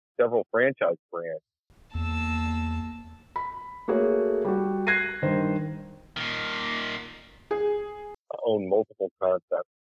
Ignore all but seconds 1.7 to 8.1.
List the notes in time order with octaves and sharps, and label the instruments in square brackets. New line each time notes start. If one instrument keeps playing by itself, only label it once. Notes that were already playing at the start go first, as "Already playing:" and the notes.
[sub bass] E2 [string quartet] A#3 A5 E6
[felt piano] B5
A3 A#3 F#4 G#4 C#5
G3 F#4
F#6 G#6 A#6 C7 D#7
G2 D#3 C5
[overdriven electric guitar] A#2 D#3
[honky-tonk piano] G#4